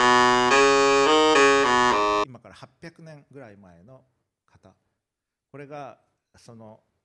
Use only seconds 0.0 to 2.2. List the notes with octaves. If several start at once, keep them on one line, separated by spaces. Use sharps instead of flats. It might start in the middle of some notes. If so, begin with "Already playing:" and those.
Already playing: B2
C#3
D#3
C#3
B2
G#2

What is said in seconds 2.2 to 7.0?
今から800年ぐらい前の 方。これがその